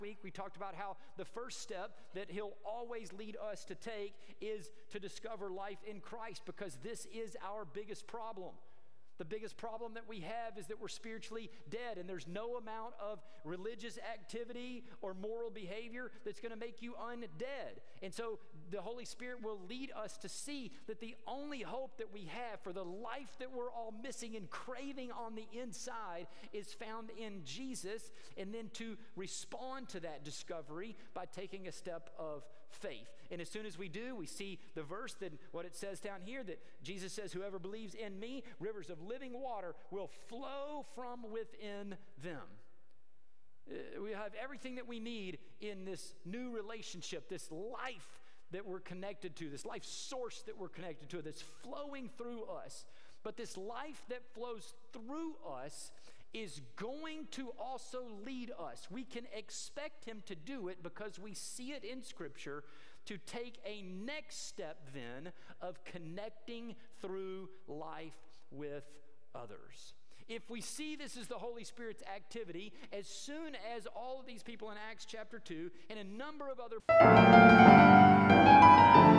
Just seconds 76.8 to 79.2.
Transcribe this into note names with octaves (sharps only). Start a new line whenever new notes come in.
E5
A#1 A#2 F#3 A3 F5
G5
F5
G5
F#5
G2 D3 G3 F5
F#5
G#1 G2 E3 G5
G#5
B5
A#5
D3 F3 A3 A5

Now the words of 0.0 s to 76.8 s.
week we talked about how the first step that He'll always lead us to take is to discover life in Christ because this is our biggest problem. The biggest problem that we have is that we're spiritually dead, and there's no amount of religious activity or moral behavior that's going to make you undead. And so the Holy Spirit will lead us to see that the only hope that we have for the life that we're all missing and craving on the inside is found in Jesus, and then to respond to that discovery by taking a step of faith. And as soon as we do, we see the verse that what it says down here that Jesus says, Whoever believes in me, rivers of living water will flow from within them. Uh, we have everything that we need in this new relationship, this life that we're connected to, this life source that we're connected to, that's flowing through us. But this life that flows through us is going to also lead us. We can expect him to do it because we see it in Scripture to take a next step then of connecting through life with others. If we see this as the Holy Spirit's activity, as soon as all of these people in Acts chapter 2 and a number of other